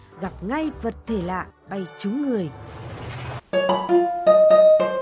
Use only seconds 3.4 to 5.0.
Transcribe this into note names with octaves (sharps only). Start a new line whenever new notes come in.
C#5
B5
F4
D#5
D#5
C5